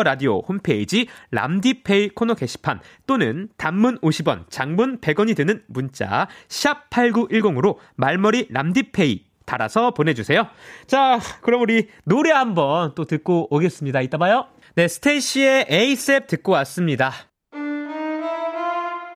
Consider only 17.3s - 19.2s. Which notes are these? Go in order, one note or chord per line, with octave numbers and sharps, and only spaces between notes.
D4
D#4
E4
F4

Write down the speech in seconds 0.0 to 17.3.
라디오 홈페이지 람디페이 코너 게시판 또는 단문 50원, 장문 100원이 드는 문자 샵 8910으로 말머리 람디페이 달아서 보내주세요. 자, 그럼 우리 노래 한번 또 듣고 오겠습니다. 이따 봐요. 네, 스테이시의 ASAP 듣고 왔습니다.